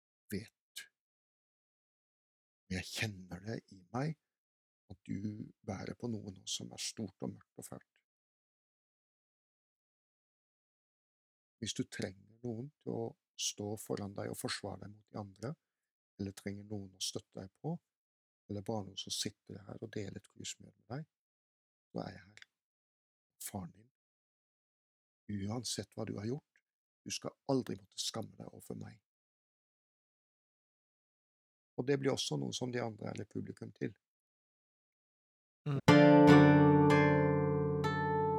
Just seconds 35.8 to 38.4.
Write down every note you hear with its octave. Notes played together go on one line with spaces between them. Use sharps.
D3 F3 D4 D5 F5 C6
F#2 D3 D4 F#4 D5
C5 D5 G#5
A4